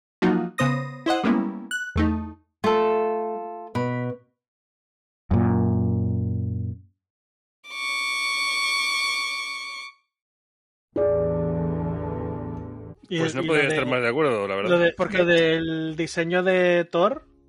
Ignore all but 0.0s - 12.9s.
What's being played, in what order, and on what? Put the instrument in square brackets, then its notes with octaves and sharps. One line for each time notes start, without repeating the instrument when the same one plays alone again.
[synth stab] F3 F#3 A#3 D#4 F4 F#4
C#3 B3 C5 D#6 A#6
E4 C5 D#5 F#5
G3 G#3 A#3 B3 C#4 E4
F#6
E2 A3 D#4
[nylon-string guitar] A3 [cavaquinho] F4 A4
[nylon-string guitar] B2 [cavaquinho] B5
[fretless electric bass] F#2 A#2
[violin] C#6 D6
[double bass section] A1 E2 D3 [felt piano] G#4 D5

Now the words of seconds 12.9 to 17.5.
Pues no podría lo de- estar más de acuerdo, la verdad. Lo, de- Porque- lo del diseño de Thor,